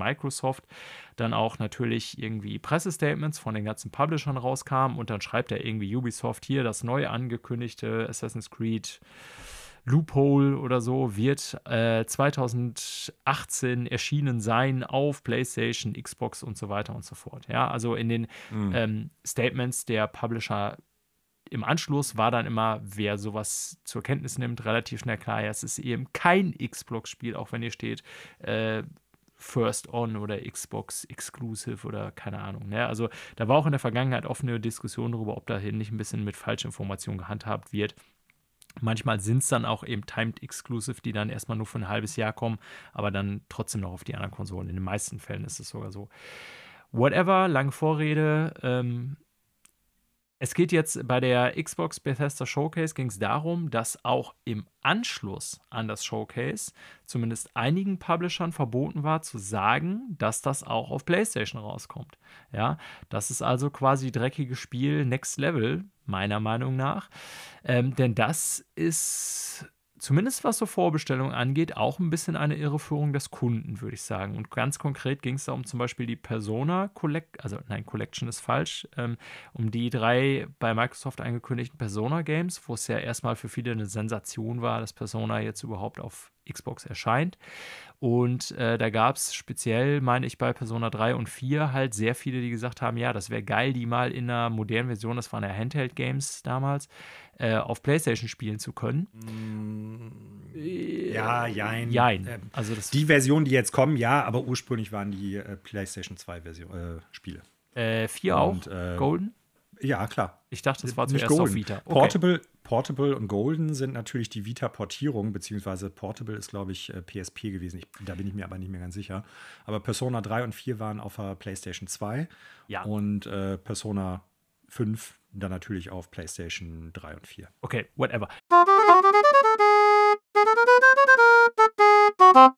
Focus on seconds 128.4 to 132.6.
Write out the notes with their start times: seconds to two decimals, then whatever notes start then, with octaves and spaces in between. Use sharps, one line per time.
128.51 F4
128.67 G4
128.78 A4
128.82 G#4
128.88 F4
128.93 F#4
129.03 G4
129.13 G#4
129.24 D5
129.34 C#5
129.44 A4
129.59 G#4
130.36 G#4
130.46 A4
130.56 A#4
130.67 B4
130.82 C5
130.97 C#5
131.07 C5
131.18 A#4
131.58 A4
131.79 G#4
132.20 F#4
132.35 C4